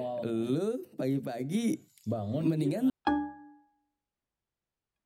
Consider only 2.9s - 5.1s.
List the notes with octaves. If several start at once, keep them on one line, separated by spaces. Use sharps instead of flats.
C#2 D4 G#5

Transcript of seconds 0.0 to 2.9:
Lu pagi-pagi bangun mendingan